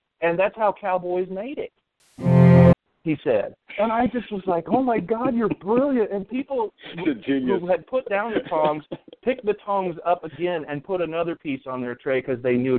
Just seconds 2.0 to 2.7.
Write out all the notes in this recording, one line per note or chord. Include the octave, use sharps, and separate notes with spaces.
F2 C3 F3